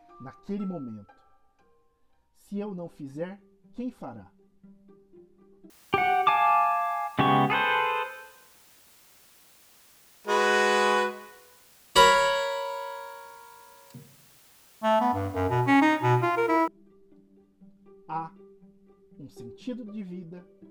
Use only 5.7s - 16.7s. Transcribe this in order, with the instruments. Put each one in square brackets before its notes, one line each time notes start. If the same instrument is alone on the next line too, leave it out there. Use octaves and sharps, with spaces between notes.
[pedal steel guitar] G4 F#5
F5 G#5 A5 D6
C#3 G#3 B3 G4 C#6
G#4 A4 B4 C5
[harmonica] G#3 F#4 B4
[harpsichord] A#4 C#5 B5
[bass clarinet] A3
B3
G2
F#2
B2
C#4
D#4
B2
F4
A#4
E4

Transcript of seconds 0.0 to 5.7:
naquele momento. Se eu não fizer, quem fará?